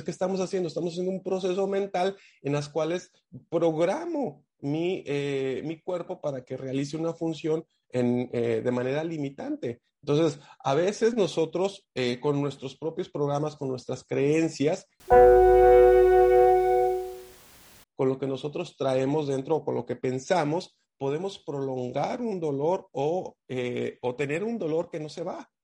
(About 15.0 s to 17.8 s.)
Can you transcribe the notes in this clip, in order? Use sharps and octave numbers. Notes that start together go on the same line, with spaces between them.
G#1 F#4 B4 F#5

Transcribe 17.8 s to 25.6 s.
con lo que nosotros traemos dentro o con lo que pensamos, podemos prolongar un dolor o, o tener un dolor que no se va